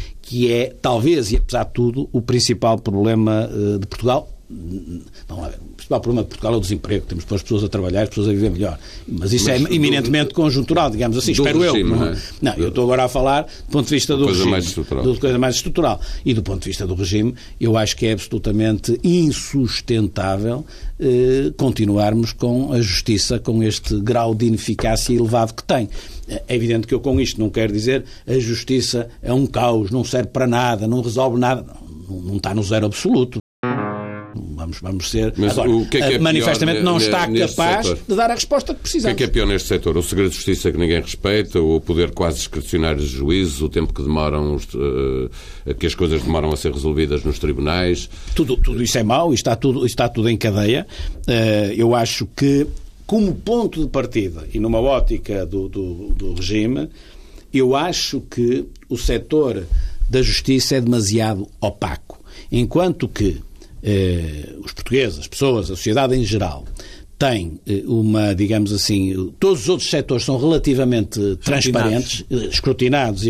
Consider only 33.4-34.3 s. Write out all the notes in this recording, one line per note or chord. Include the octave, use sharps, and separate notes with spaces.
B2
C#3
G#2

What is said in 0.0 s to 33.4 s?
que é, talvez e apesar de tudo, o principal problema uh, de Portugal. Vamos lá ver principal problema de Portugal é o desemprego. Temos para as pessoas a trabalhar, as pessoas a viver melhor. Mas isso Mas, é eminentemente do, conjuntural, digamos assim, espero regime, eu. Não, é? não, eu estou agora a falar do ponto de vista do coisa regime. Mais estrutural. Do, coisa mais estrutural. E do ponto de vista do regime, eu acho que é absolutamente insustentável eh, continuarmos com a justiça com este grau de ineficácia elevado que tem. É evidente que eu com isto não quero dizer a justiça é um caos, não serve para nada, não resolve nada. Não não está no zero absoluto.